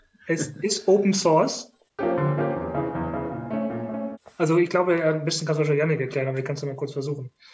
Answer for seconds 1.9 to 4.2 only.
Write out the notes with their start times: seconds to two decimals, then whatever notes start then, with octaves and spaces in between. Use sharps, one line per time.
1.99 F3 A#3 C#4 G4
2.18 D3
2.37 F3 A#3 C#4 G4
2.56 E2
2.75 C#3 E3
2.95 E2
3.14 C#3 E3
3.32 A#2
3.51 A3 C#4
3.70 A#2
3.89 A3 C#4